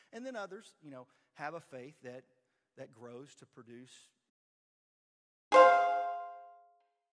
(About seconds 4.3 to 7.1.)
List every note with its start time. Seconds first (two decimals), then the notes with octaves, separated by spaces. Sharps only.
5.52 G#4 C5 F5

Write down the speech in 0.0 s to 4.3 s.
And then others, you know, have a faith that that grows to produce